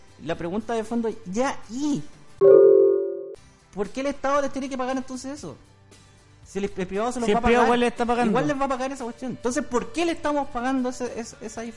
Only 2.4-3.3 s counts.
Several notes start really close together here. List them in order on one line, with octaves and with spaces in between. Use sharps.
G4 C#5 C5 A4 F4